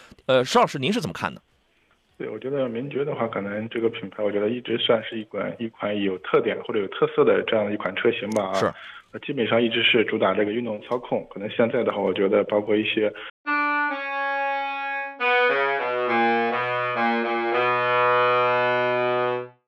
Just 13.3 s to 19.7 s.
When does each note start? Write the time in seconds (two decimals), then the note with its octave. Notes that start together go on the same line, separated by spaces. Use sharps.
13.46 D4
13.91 C#4
15.20 B3
15.49 C#3
15.79 B2
16.08 A#2
16.50 B2
16.95 A#2
17.23 A#2
17.52 B2